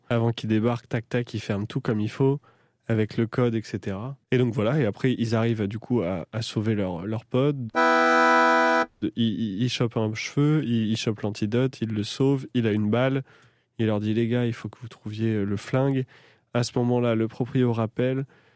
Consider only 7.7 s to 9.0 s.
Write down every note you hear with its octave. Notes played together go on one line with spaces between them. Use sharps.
B3 E4 B4 E5 G5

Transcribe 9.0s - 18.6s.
Ils, ils, chopent un cheveu, ils, ils chopent l'antidote, ils le sauvent, il a une balle. Il leur dit les gars, il faut que vous trouviez le flingue. À ce moment-là, le proprio rappelle.